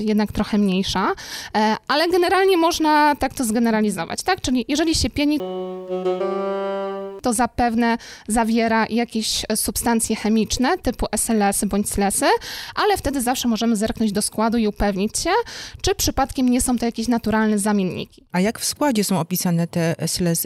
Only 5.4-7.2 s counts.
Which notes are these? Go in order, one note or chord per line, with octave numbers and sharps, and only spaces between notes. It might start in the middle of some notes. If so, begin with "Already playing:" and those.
Already playing: F#3
F#3
F#3
G3